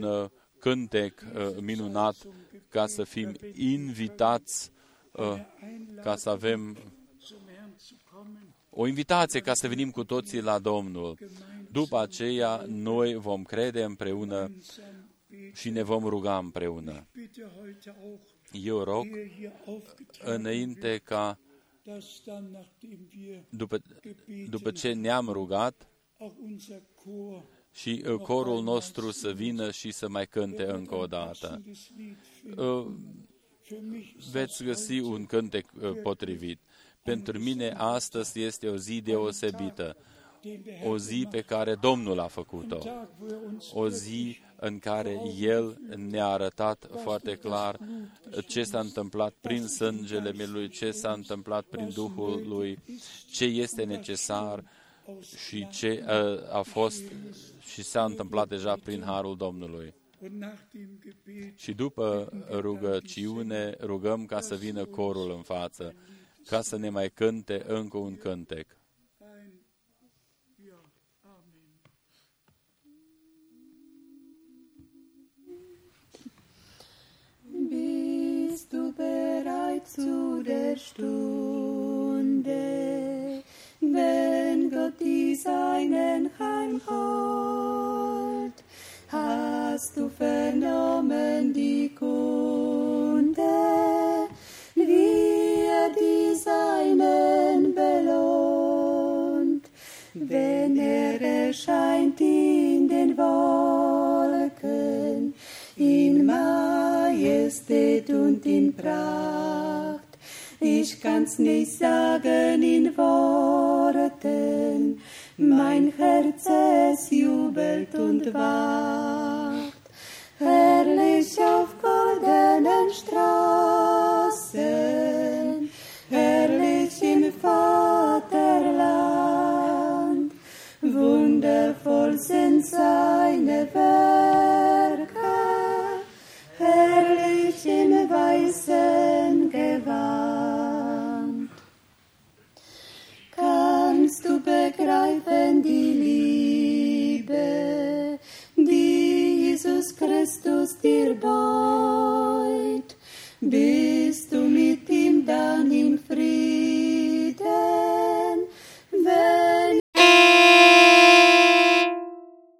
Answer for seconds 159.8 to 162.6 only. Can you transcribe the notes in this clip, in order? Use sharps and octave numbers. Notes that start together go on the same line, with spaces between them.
E4 F4